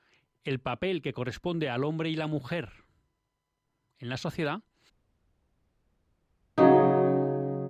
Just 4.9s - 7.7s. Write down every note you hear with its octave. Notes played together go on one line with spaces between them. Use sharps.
C#3 F#3 D#4